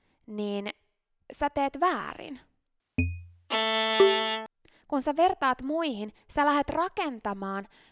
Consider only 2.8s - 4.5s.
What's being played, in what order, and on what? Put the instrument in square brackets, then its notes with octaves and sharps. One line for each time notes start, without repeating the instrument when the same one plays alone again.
[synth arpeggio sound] F2 D#7
[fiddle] A3
[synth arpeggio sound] G4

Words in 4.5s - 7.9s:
Kun sä vertaat muihin, sä lähdet rakentamaan